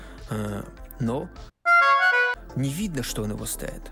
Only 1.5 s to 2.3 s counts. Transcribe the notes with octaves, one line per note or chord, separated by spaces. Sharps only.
F5
C#5
F#5
B4